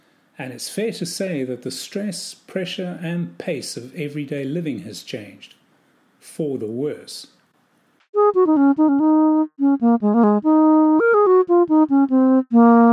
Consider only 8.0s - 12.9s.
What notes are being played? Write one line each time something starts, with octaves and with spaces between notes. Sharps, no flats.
G#4
F#4
D#4
C#4
D#4
C#4
D#4
C#4
A#3
G#3
A#3
G#3
D#4
A#4
G#4
F#4
F4
D#4
C#4
C4
A#3